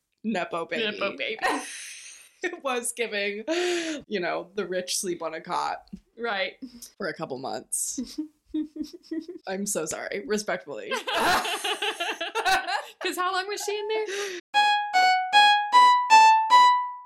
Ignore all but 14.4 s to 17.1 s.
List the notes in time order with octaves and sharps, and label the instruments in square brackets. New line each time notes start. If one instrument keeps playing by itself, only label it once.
[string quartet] G#5
F#5
G#5
B5
A5
B5